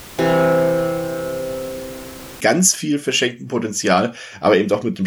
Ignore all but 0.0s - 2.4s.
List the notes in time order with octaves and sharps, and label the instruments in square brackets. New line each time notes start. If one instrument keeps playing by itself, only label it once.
[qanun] C3 E3